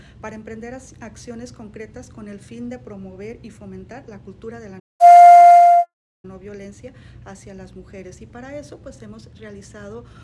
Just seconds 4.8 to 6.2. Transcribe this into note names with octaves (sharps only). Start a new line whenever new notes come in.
F5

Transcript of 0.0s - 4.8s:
para emprender acciones concretas con el fin de promover y fomentar la cultura de la